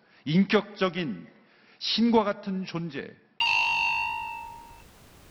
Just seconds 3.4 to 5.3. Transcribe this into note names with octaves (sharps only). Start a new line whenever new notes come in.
A5 A#5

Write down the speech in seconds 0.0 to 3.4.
인격적인 신과 같은 존재,